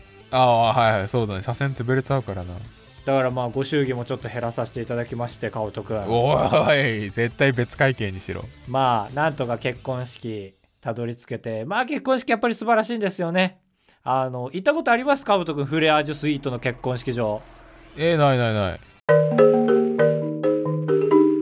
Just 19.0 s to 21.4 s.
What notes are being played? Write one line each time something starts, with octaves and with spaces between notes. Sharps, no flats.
D#3 A#4 D5
A#3
G#4 C5
A#3
G4 A#4
A#3
D#3 A#4 D5
D#4
D#4 G#4 C5
D#3
D4 G4 A#4
G#4
D4 D#4 G4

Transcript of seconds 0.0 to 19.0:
ああはいはいそうだね。車線潰れちゃうからな。だからまあご祝儀もちょっと減らさせていただきまして顔とくん。おい絶対別会計にしろ。まあなんとか結婚式たどり着けて。まあ結婚式やっぱり素晴らしいんですよね。あの行ったことあります？かぶとくんフレアージュスイートの結婚式場。えー、ないないない。